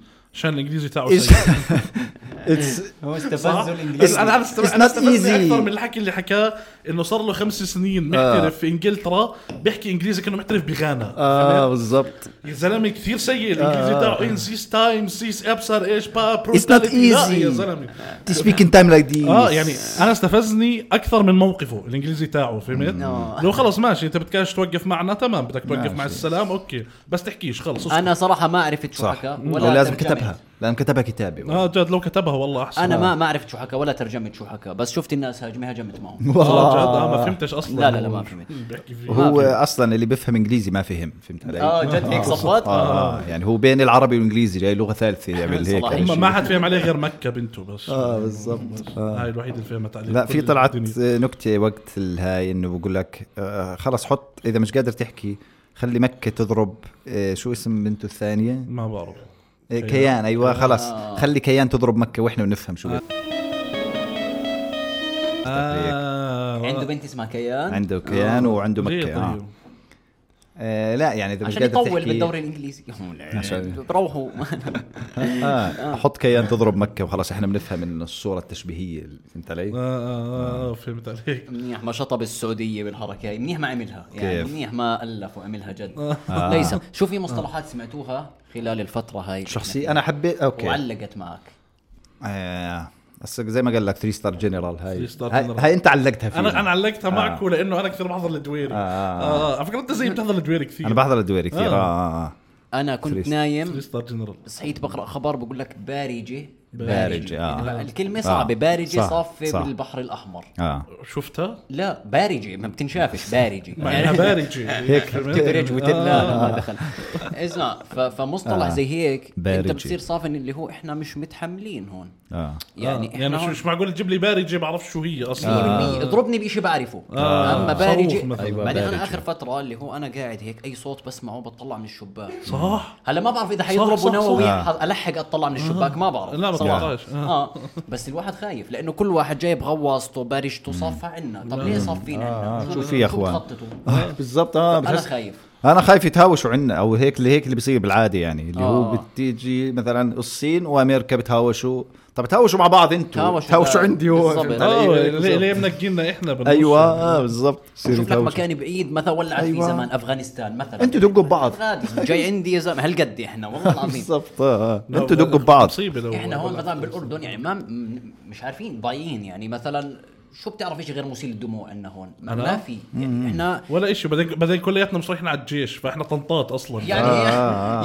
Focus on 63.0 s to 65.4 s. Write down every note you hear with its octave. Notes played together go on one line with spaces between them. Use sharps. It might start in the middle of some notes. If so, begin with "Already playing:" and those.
Already playing: E4
D#5
D#4
C#4 E5
D#5
B3
G#3 C#5
A3
B3
D#5
C#4 E5
B3
C#4
E5
D#5
D#4
E4